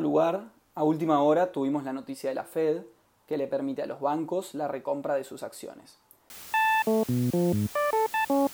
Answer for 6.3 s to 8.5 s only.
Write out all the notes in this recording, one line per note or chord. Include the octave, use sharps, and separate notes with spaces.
A5
A3
B2
F3
G#2
D5
A4
A5
C#4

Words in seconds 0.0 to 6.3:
lugar, a última hora tuvimos la noticia de la Fed que le permite a los bancos la recompra de sus acciones